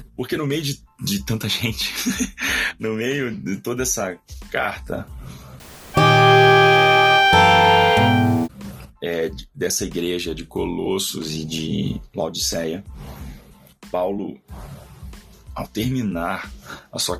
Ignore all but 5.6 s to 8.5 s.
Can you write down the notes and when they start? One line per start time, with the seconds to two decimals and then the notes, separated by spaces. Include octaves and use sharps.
5.97 A#2 D#3 G4 D#5 G5 G#5 D6
7.33 F#2 E3 A4 B4 F5 A#5
7.97 E2 G#2 B2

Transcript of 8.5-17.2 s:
é, dessa igreja de Colossos e de Laodiceia, Paulo, ao terminar a sua